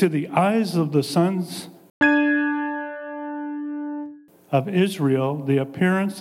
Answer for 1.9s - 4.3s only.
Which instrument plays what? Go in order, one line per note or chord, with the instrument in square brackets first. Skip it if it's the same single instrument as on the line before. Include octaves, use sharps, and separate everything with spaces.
[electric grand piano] D4 G#6 D#7